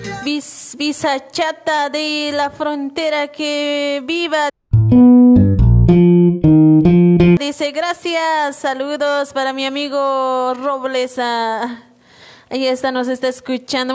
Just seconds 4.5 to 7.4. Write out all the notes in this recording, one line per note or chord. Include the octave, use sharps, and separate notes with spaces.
A2
B3
G2
A#1
F3
D#3
F3
F3